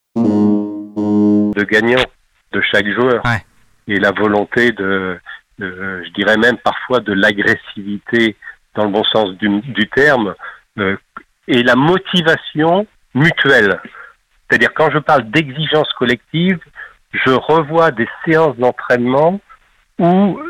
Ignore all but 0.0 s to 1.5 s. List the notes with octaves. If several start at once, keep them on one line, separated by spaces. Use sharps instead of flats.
A#2
G#2
G#2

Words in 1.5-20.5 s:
de gagnant de chaque joueur Ouais. et la volonté de, de- je dirais même parfois de l'agressivité dans le bon sens du, du terme euh, et la motivation mutuelle. C'est-à-dire quand je parle d'exigence collective, je revois des séances d'entraînement où